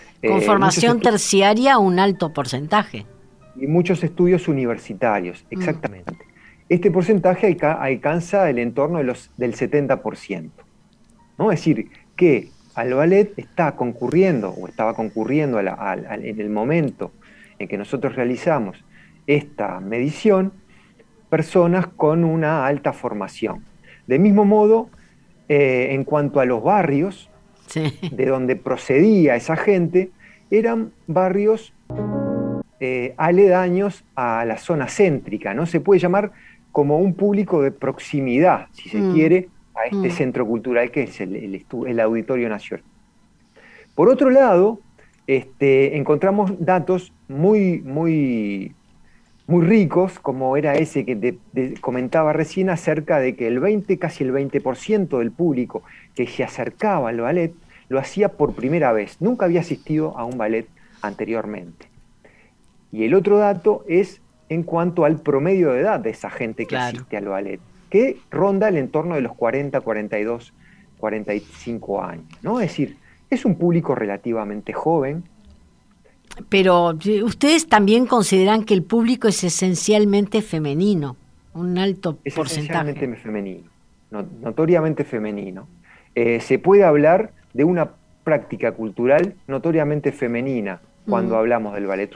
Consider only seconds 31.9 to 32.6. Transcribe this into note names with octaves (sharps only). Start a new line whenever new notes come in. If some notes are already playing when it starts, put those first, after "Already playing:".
Already playing: B1
G#3
C#4
A#2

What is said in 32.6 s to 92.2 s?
eh, aledaños a la zona céntrica, ¿no? Se puede llamar como un público de proximidad, si se mm. quiere, a este mm. centro cultural que es el, Auditorio Nacional. Por otro lado, este, encontramos datos muy, muy, muy ricos, como era ese que te, comentaba recién, acerca de que el 20, casi el 20% del público que se acercaba al ballet lo hacía por primera vez, nunca había asistido a un ballet anteriormente. Y el otro dato es en cuanto al promedio de edad de esa gente que asiste al ballet, que ronda el entorno de los 40, 42, 45 años. ¿no? Es decir, es un público relativamente joven. Pero ustedes también consideran que el público es esencialmente femenino, un alto es porcentaje. Esencialmente femenino, notoriamente femenino. Eh, se puede hablar de una práctica cultural notoriamente femenina, cuando hablamos del ballet.